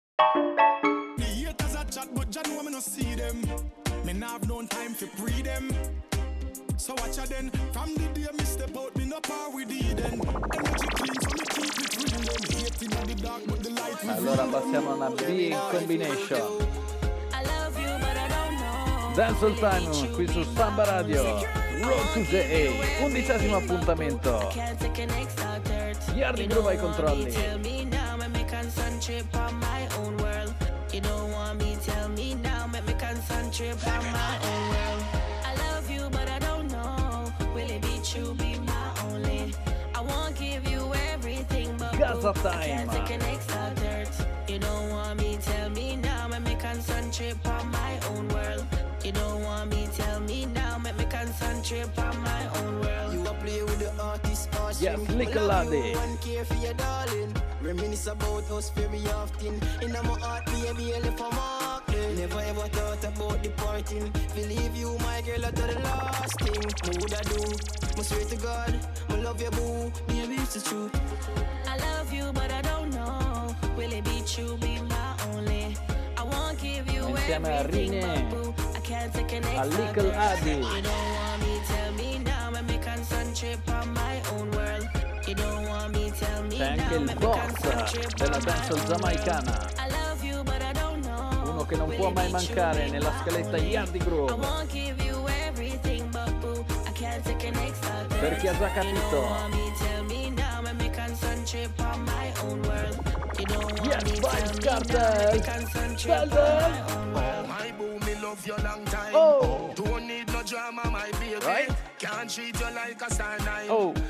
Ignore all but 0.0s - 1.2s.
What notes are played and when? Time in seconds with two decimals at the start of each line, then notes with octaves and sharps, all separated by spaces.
0.19 D#5 G5 A5 B5 C#6
0.35 D4 F4 D5
0.57 C#5 E5 A5 C#6
0.83 D4 G#4 C#6 E6 C#7